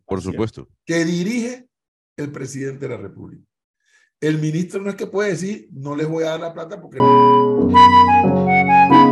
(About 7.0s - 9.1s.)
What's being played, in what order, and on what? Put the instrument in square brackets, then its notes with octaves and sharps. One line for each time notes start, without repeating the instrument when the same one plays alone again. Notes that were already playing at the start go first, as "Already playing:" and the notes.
Already playing: [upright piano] B2 G#3 C#4 [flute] B5
[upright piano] F#2 D#3 B3
[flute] B5
B5
G#5
[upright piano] C#3 F#3 C#4
[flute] F#5
G#5
[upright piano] C#3 B3 D#4 [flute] B5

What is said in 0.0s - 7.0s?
Por supuesto. Que dirige el presidente de la República. El ministro no es que puede decir, no les voy a dar la plata porque